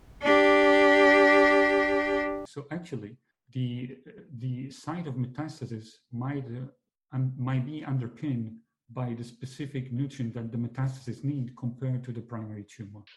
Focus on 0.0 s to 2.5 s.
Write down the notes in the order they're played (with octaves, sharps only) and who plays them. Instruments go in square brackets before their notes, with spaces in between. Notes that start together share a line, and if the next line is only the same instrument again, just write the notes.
[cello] D4 G4